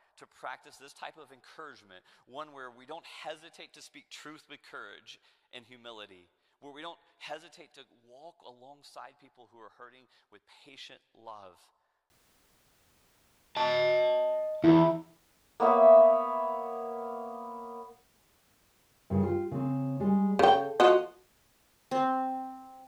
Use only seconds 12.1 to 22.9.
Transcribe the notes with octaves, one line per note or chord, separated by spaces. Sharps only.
D#5 A5
E2 E4
A#3 B3 C#5 E5
G2 C#3 G#4
F4 G4
C#3 C4
G3 G#3
C#3 A4 G5
F3 F#4 D#5
C4